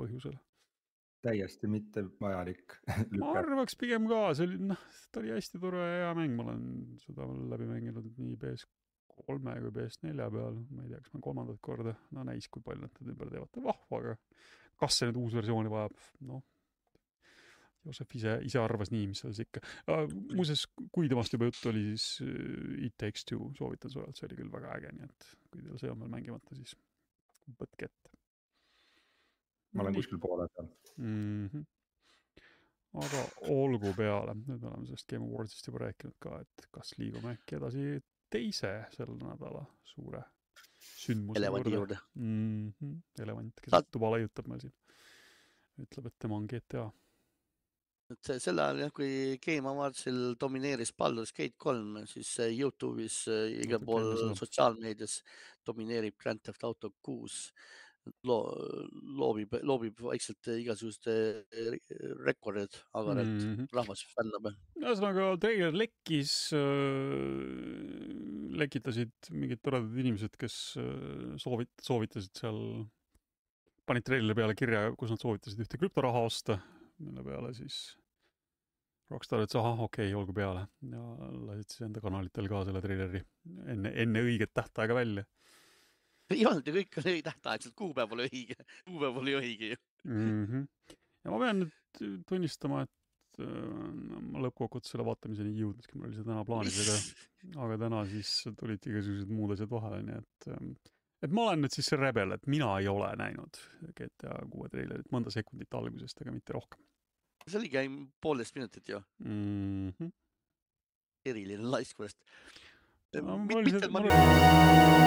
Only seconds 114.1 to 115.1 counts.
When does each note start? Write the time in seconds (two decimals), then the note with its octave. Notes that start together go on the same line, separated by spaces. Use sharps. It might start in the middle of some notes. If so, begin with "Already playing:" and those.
Already playing: E2 D#3 F#5 A#5
114.32 F#5 A#5